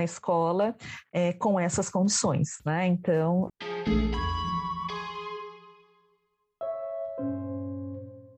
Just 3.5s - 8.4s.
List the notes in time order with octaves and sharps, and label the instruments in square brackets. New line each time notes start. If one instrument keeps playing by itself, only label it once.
[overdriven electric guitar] F3 [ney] G#4
[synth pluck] A#1 A3 [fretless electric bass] E3 G#3 D4 [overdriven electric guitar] G#4 [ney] A4
[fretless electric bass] D1 E2 [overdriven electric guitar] B5 [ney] C#6 [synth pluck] G#6
[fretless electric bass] E3 F3
[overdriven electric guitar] G#4 [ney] C6
[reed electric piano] C#5 E5
G2 A#2 C#4 C5